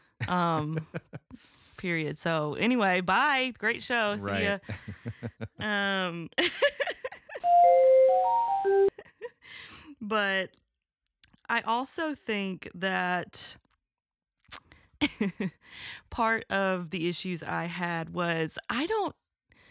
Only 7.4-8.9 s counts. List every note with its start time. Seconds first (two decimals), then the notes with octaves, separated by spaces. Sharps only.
7.44 F5
7.64 C5
7.84 C5
8.08 F#5
8.24 A#5
8.48 G5
8.65 G4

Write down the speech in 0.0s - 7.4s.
Um, period. So anyway, bye. Great show. See ya. Um,